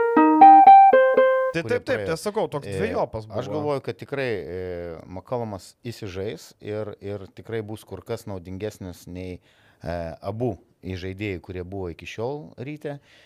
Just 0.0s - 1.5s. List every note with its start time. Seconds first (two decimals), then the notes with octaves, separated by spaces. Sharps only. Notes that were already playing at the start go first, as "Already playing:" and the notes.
Already playing: A#4
0.16 D#4
0.41 G5
0.67 G5
0.93 C5
1.17 C5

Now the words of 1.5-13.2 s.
Tai taip, taip, tai sakau, toks E, dviejopas buvo. Aš galvoju, kad tikrai e, Makalomas įsižais ir, ir tikrai bus kur kas naudingesnis nei e, abu žaidėjai, kurie buvo iki šiol ryte.